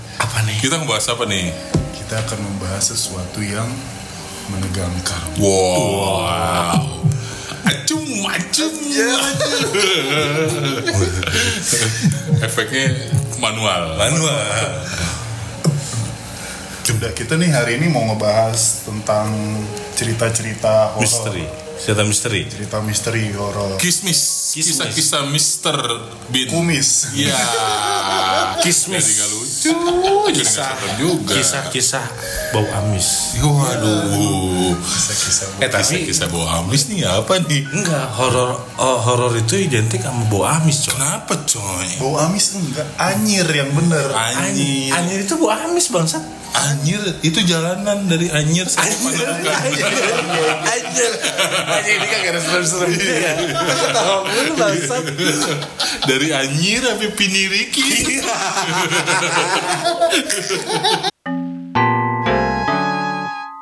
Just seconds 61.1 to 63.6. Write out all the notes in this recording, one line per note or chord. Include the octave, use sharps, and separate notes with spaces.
F3 C4
A#2 B3 G4 A5 C6 B6
C2 A3 A#3 F#4 G#4 C5 G#5
D3 F#3 C#4 E5 D#6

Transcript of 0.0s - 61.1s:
apa nih? kita ngebahas apa nih kita akan membahas sesuatu yang menegangkan. wow acum acum efeknya manual Manual. Udah kita nih hari ini mau ngebahas tentang cerita-cerita horor. Misteri. Cerita misteri. Cerita misteri horor. kismis kisah-kisah Mister Bin Kumis. Iya. Kismis. Jadi lucu. Serem juga. Kisah-kisah bau amis. Waduh. Kisah-kisah. Eh tapi Kisah-kisah bawa amis nih apa nih? enggak horor oh, horor itu identik sama bau amis, coy. Kenapa coy? Bau amis enggak, anyir yang bener. Anjir. Anjir itu bau amis bangsat. Anjir, itu jalanan dari Anjir sampai Panangan. Anjir. Anjir. Anjir ini kan gak serem-serem ya. Ketawa mulu bangsat. dari Anjir sampai Piniriki.